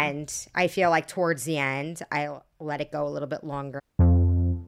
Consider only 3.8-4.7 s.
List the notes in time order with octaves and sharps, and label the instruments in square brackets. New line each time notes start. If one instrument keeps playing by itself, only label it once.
[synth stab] F2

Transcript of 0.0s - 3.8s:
And I feel like towards the end, I let it go a little bit longer